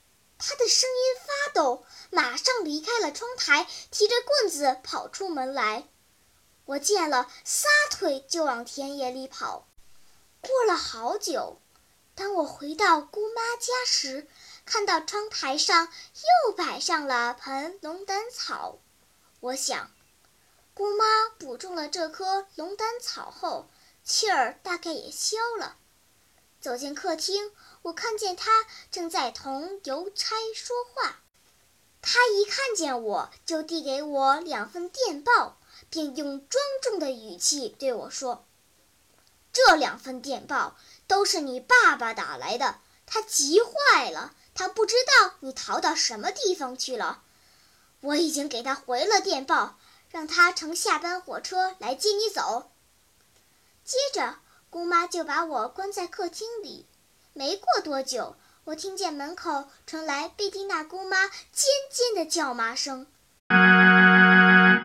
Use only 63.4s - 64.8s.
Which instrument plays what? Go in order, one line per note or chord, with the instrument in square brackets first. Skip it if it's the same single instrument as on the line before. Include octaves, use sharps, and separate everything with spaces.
[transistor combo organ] F#3 A#3 F#5 G#5 D#6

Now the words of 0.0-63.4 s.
她的声音发抖。马上离开了窗台，提着棍子跑出门来。我见了，撒腿就往田野里跑。过了好久，当我回到姑妈家时，看到窗台上又摆上了盆龙胆草。我想，姑妈补种了这棵龙胆草后，气儿大概也消了。走进客厅，我看见他正在同邮差说话。他一看见我就递给我两份电报，并用庄重的语气对我说：“这两份电报都是你爸爸打来的，他急坏了，他不知道你逃到什么地方去了。我已经给他回了电报，让他乘下班火车来接你走。”接着，姑妈就把我关在客厅里。没过多久。我听见门口传来贝蒂娜姑妈尖尖的叫骂声，